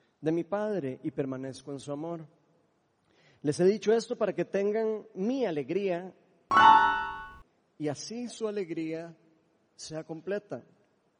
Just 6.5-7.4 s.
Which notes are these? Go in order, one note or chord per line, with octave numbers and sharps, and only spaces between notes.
A5 A#5 C#6 E6 F#6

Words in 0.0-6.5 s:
de mi Padre y permanezco en su amor. Les he dicho esto para que tengan mi alegría